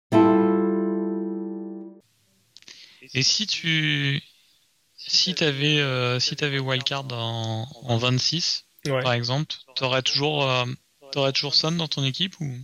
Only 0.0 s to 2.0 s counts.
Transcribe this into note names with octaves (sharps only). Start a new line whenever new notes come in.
G3 E4 F4 A4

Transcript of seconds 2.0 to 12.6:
Et si tu si t'avais euh, si avais wildcard en, en 26 par exemple, t'aurais toujours euh, t'aurais toujours Son dans ton équipe ou?